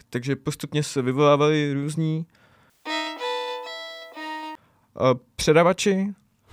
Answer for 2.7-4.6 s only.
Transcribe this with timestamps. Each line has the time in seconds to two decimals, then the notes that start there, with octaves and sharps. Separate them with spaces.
2.85 D#4 E5
3.18 B4 A5
3.64 E5
4.14 D#4 A#5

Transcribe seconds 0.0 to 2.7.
Takže postupně se vyvolávali různí